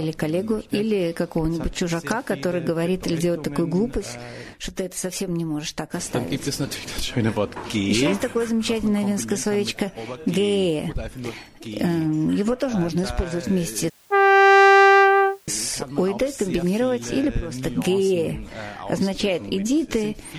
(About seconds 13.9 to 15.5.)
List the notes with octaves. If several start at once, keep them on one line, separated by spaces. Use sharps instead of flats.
G4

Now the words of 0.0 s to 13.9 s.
или коллегу, или какого-нибудь чужака, который говорит или делает такую глупость, что ты это совсем не можешь так оставить. Еще есть такое замечательное венское словечко «гее». Эм, его тоже можно использовать вместе